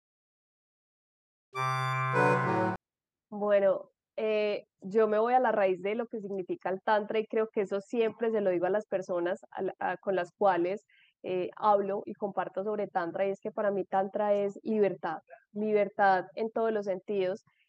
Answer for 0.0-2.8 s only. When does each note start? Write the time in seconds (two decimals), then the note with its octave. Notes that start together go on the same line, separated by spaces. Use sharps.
1.55 C3 D6
2.14 D3 F#3 B4
2.45 A2 F#3